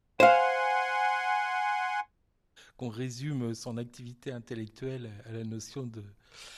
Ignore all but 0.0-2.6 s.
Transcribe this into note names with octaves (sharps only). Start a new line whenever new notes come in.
C5 F5 F#5 G#5 C6